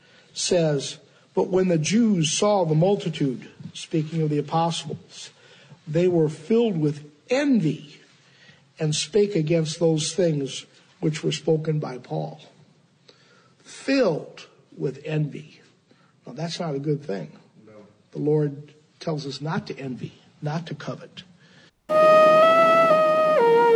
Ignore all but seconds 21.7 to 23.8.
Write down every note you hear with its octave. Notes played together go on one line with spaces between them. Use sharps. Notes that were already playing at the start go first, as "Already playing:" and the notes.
D#5
E5
D#5
A#4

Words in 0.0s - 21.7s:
says, "But when the Jews saw the multitude, speaking of the apostles, they were filled with envy and spake against those things which were spoken by Paul. Filled with envy. Now that's not a good thing. No. The Lord tells us not to envy, not to covet.